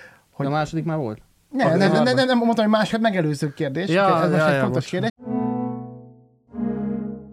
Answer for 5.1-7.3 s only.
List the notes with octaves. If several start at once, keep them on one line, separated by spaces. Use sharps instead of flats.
C2 B2 A3 B3
D2 C#3 G#3 A#3